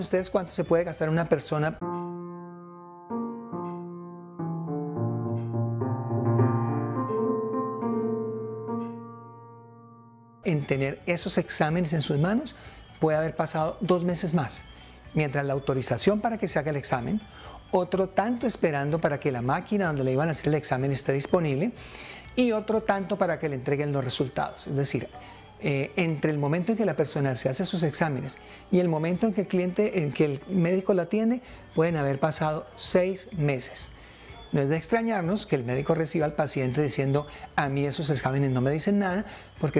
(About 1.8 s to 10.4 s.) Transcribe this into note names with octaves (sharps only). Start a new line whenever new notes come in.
F3
A#3
F3
E3
D3
A#2
A#2
A#2
C3
A#2
C3
A#2
C3
D3
C4
A3
A#3
C4
C4
A#3
A3
A#3
A#3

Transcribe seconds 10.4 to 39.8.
en tener esos exámenes en sus manos? Puede haber pasado dos meses más, mientras la autorización para que se haga el examen otro tanto esperando para que la máquina donde le iban a hacer el examen esté disponible y otro tanto para que le entreguen los resultados. Es decir, eh, entre el momento en que la persona se hace sus exámenes y el momento en que el cliente, en que el médico la atiende, pueden haber pasado seis meses. No es de extrañarnos que el médico reciba al paciente diciendo, a mí esos exámenes no me dicen nada, porque